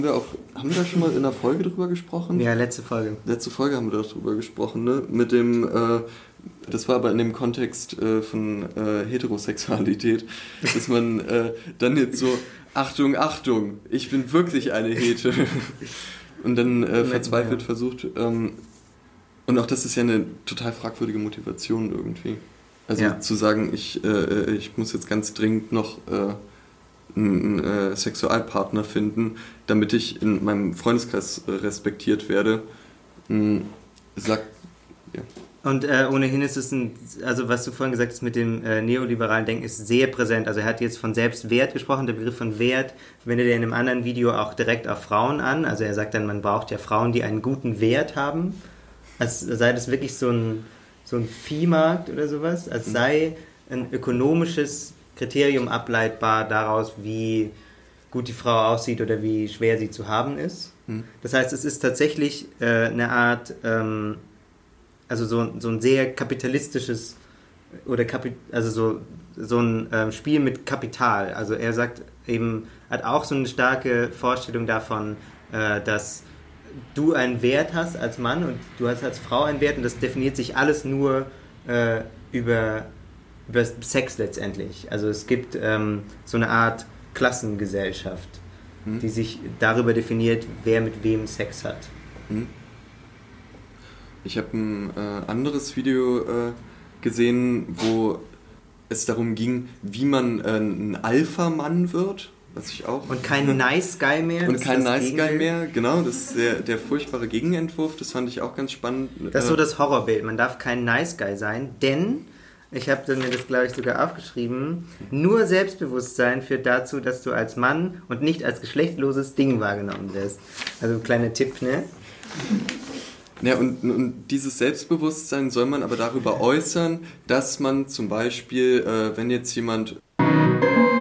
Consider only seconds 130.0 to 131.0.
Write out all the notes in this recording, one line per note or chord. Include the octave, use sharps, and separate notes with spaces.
B2 D#3 F#3 C#4
C#4 B4 C5
A#3